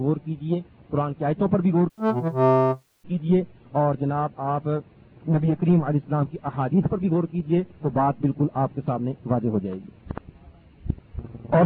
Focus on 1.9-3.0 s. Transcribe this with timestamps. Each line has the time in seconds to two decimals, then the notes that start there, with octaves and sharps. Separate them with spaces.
2.00 A3
2.10 B2
2.21 E3
2.31 C3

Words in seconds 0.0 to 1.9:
غور کیجیے، قرآن کی آیتوں پر بھی غور